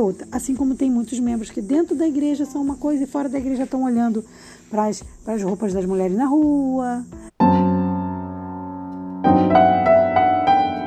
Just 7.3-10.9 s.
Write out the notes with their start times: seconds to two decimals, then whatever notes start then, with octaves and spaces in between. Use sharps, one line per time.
7.40 F#2 F#3 C4 A5
9.24 G2 F#3 C4 D#4 G5
9.50 E5
9.55 F#5
9.86 E5
10.16 F#5
10.47 G5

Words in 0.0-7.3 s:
outra. Assim como tem muitos membros que dentro da igreja são uma coisa e fora da igreja estão olhando para as roupas das mulheres na rua,